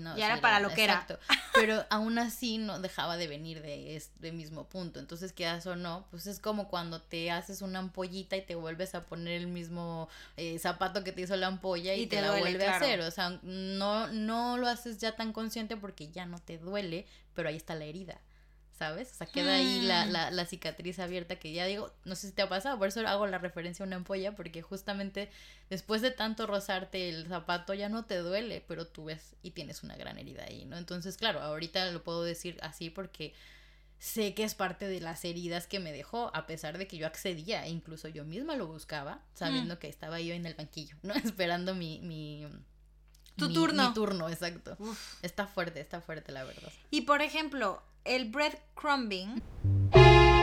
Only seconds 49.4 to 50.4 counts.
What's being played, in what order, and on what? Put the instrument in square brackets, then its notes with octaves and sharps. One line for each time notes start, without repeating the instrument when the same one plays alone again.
[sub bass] G2
[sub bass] A#1 [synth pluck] C3 F#4 E5 [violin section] F4 G#4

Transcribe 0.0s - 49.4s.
no. Ya era para lo que era. Pero aún así no dejaba de venir de este mismo punto. Entonces, quedas o no, pues es como cuando te haces una ampollita y te vuelves a poner el mismo eh, zapato que te hizo la ampolla y, Y te, te la duele, vuelve claro. a hacer. O sea, no, no lo haces ya tan consciente porque ya no te duele, pero ahí está la herida. ¿Sabes? O sea, queda ahí la, la, la cicatriz abierta que ya digo, no sé si te ha pasado, por eso hago la referencia a una ampolla, porque justamente después de tanto rozarte el zapato ya no te duele, pero tú ves y tienes una gran herida ahí, ¿no? Entonces, claro, ahorita lo puedo decir así porque sé que es parte de las heridas que me dejó, a pesar de que yo accedía, incluso yo misma lo buscaba, sabiendo que estaba yo en el banquillo, ¿no? Esperando mi... mi Tu mi- turno. Mi turno, exacto. Uf. Está fuerte, está fuerte, la verdad. Y por ejemplo, el breadcrumbing.